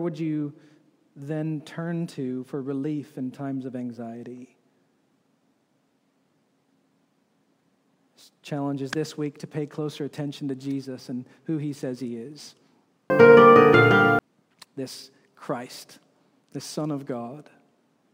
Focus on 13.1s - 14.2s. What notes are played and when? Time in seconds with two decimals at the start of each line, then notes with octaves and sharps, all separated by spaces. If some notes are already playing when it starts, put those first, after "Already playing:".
Already playing: D3 G3 F4 C5
13.19 A#3 A#4
13.37 G3 D5
13.56 D3 D#5
13.73 A#2 F5
13.91 G3 F5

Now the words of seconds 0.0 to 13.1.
would you then turn to for relief in times of anxiety? Challenge is this week to pay closer attention to Jesus and who he says he is